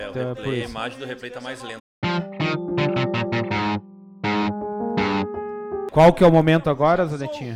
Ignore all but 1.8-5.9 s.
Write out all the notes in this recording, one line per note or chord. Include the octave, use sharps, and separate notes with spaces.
F3 G3
D#3 F3
F3
D3 G3
C3
A#2
A#2
G#2
G#2 G#3
G#3
G#3
A#3
G2 G#4
G#4
G4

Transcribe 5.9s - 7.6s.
Qual que é o momento agora, Zanetinha?